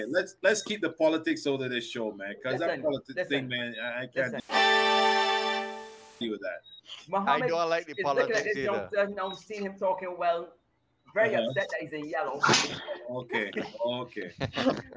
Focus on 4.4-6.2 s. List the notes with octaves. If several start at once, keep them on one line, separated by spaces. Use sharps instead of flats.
A3 G4 A4 D5 A6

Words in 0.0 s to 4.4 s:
Let's let's keep the politics out of this show, man. Because that Listen, politics listen, thing, man, I, I can't listen.